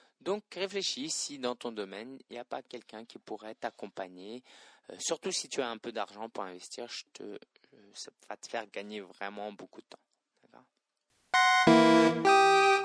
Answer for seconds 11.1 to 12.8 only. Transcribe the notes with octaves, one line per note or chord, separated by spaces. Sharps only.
F#5 C6 A#6
E3 A#3 E4
G4 G5 D#6